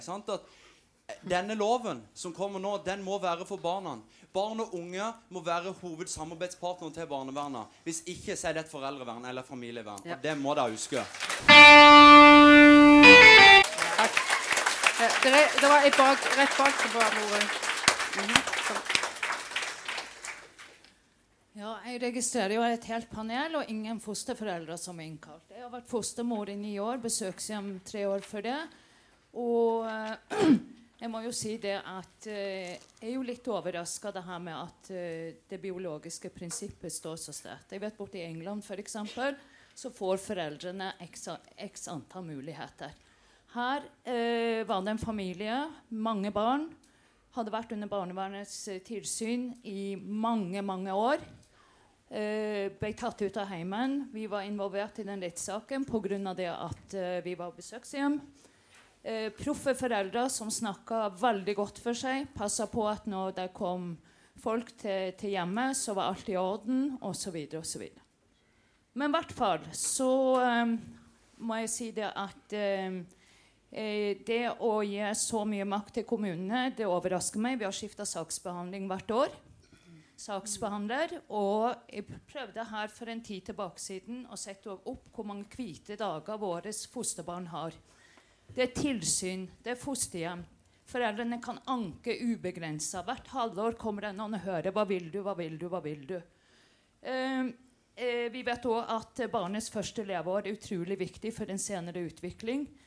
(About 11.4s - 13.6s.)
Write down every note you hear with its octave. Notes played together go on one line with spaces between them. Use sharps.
D4
B4
A4
G4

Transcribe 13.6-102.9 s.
Takk. Det, det var et bak, rett bak på ordet. Mm -hmm. Ja, jeg registrerer jo et helt panel og ingen fosterforeldre som er innkalt. Jeg har vært fostermor i ni år, besøkshjem tre år før det. Og Jeg må jo si det at eh, jeg er jo litt overraska med at eh, det biologiske prinsippet står så sterkt. Jeg vet Borti England for eksempel, så får foreldrene x, x antall muligheter. Her eh, var det en familie, mange barn. Hadde vært under barnevernets eh, tilsyn i mange, mange år. Eh, ble tatt ut av heimen. Vi var involvert i den rettssaken pga. at eh, vi var besøkshjem. Eh, proffe foreldre som snakka veldig godt for seg. Passa på at når det kom folk til, til hjemmet, så var alt i orden, osv. osv. Men i hvert fall så um, må jeg si det at um, det å gi så mye makt til kommunene, det overrasker meg. Vi har skifta saksbehandling hvert år. Saksbehandler. Og jeg prøvde her for en tid tilbake siden å sette opp hvor mange hvite dager våre fosterbarn har. Det er tilsyn, det er fosterhjem. Foreldrene kan anke ubegrensa. Hvert halvår kommer det noen og hører 'Hva vil du? Hva vil du? Hva vil du?' Eh, eh, vi vet òg at barnets første leveår er utrolig viktig for en senere utvikling.